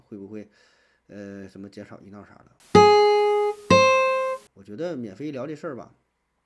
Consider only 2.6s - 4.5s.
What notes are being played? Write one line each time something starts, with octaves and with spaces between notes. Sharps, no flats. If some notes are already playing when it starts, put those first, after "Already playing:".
G#4
C5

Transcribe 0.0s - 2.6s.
会不会呃什么减少医闹啥的？